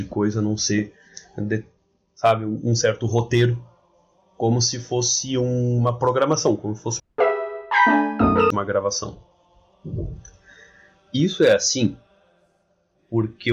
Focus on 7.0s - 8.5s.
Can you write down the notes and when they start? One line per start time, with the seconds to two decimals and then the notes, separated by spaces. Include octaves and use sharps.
7.18 G4 G#4 B4 E5
7.71 G#5 A#5 B5 G6 A#6 B6
7.87 A3 D4 G#5
8.19 B1 F#2 A3 D#4 D#6
8.36 A4 A#4 D#6 E7